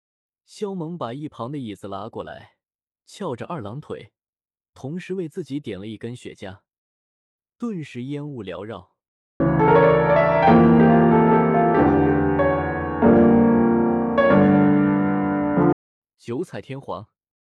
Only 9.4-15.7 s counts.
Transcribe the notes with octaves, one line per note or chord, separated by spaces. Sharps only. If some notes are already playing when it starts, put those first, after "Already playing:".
Already playing: D2 C#3 E3 C#5
A4
A#4
C#5
D5
D5
E5
G5
F2 E3 A#3 F5
G4
F4
G4
A4
A4
G4
F4
E2 D3 A3 G4
G4
C#5
F2 D3 G3 A#3
C#5
G2 D3 A3 D5
D3 F3